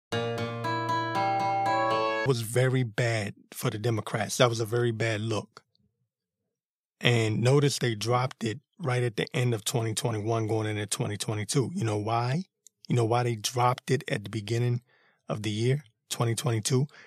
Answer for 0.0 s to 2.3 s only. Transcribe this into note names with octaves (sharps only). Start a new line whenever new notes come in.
A#2
A#2
E4
E4
G3
G3
E4 C#5
A3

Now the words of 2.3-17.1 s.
was very bad for the Democrats. That was a very bad look. And notice they dropped it right at the end of 2021 going into 2022. You know why? You know why they dropped it at the beginning of the year, 2022?